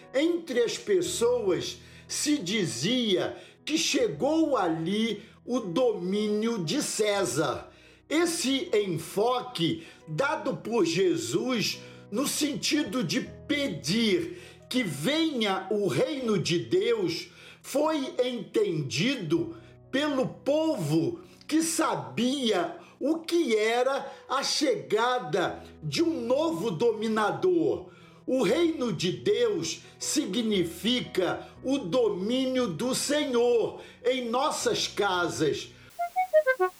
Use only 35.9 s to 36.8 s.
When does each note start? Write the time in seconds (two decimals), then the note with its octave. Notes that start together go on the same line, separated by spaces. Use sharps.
35.99 F5
36.16 F#5
36.33 D#5
36.45 C5
36.59 F#4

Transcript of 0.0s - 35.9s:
entre as pessoas se dizia que chegou ali o domínio de César. Esse enfoque dado por Jesus no sentido de pedir que venha o reino de Deus foi entendido pelo povo que sabia o que era a chegada de um novo dominador o reino de Deus significa o domínio do Senhor em nossas casas.